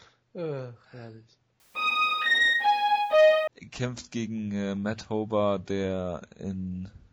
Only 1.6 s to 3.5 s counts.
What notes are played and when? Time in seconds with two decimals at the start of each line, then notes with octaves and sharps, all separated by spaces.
1.77 D#6
2.25 A#6
2.62 G#5
3.12 D#5